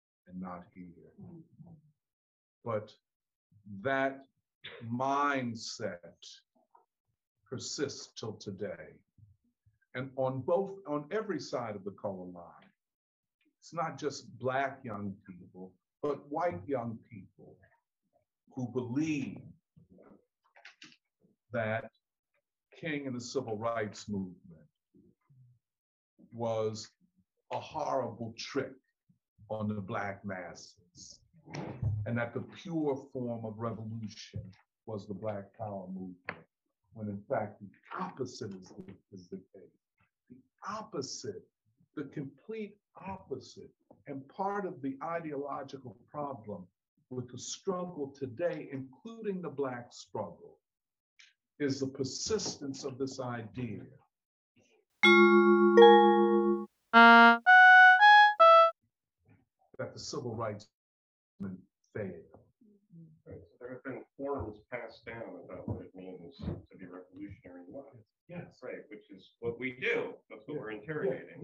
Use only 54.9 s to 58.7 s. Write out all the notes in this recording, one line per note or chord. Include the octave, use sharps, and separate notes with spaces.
G#3 F4 C#6
A#4 G#5
A#3
F#5
G#5
E5